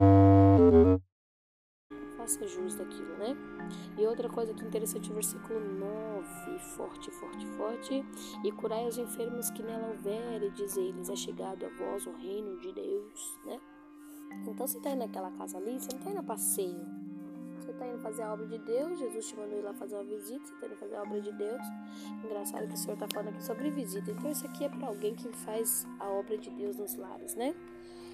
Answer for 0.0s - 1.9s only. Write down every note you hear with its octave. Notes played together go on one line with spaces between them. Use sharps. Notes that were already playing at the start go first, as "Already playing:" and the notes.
Already playing: G2
F2
E2
F#2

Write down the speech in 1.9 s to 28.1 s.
faça jus daquilo, né? E outra coisa que interessante, o versículo 9, forte, forte, forte. E curai os enfermos que nela houver, e dizei-lhes, é chegado a vós o reino de Deus, né? Então, você tá indo naquela casa ali, você não tá indo a passeio. Você está indo fazer a obra de Deus, Jesus te mandou ir lá fazer uma visita, você está indo fazer a obra de Deus. Engraçado que o Senhor está falando aqui sobre visita. Então, isso aqui é para alguém que faz a obra de Deus nos lares, né?